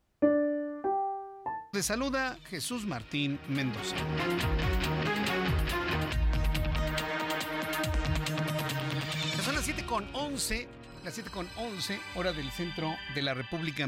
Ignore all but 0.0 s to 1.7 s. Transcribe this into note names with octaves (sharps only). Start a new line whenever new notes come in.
D4 D5
G4 G5
A5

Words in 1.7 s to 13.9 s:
Le saluda Jesús Martín Mendoza. Son las 7 con 11 las 7 con 11, hora del centro de la República